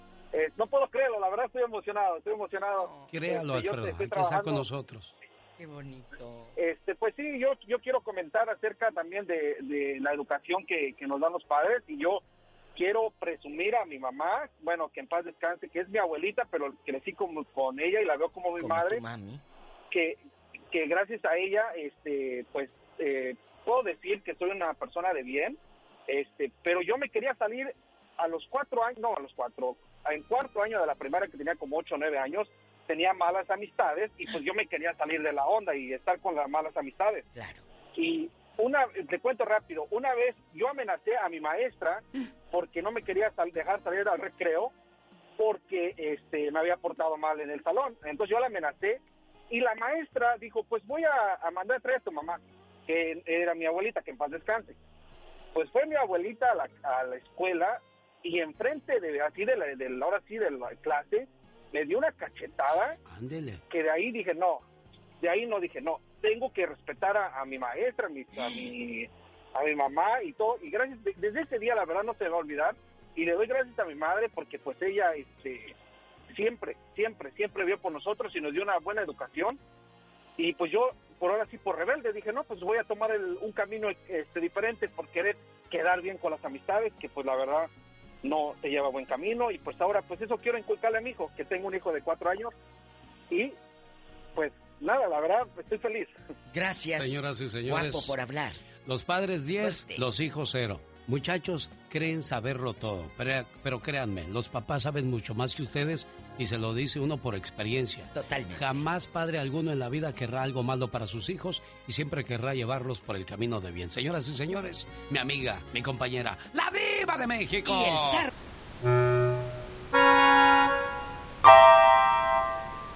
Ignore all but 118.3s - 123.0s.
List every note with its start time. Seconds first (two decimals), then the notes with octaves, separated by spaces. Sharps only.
118.84 B2
119.94 C#4 B4 G#5 A#5 C#6 F6
121.44 E5 G5 A#5 C6 D6